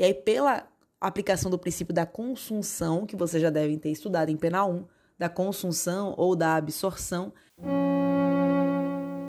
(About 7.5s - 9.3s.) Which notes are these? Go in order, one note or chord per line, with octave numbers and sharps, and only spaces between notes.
F3 C#4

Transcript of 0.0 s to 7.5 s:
aí, pela aplicação do princípio da consunção, que vocês já devem ter estudado em pena 1, da consunção ou da absorção,